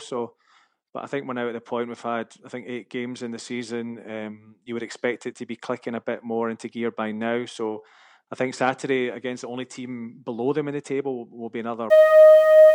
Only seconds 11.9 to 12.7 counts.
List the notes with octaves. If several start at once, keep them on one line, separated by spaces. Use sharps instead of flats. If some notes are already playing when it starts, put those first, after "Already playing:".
Already playing: D#5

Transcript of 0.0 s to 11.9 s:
So, but I think we're now at the point we've had, I think, eight games in the season. Um, you would expect it to be clicking a bit more into gear by now. So, I think Saturday against the only team below them in the table will be another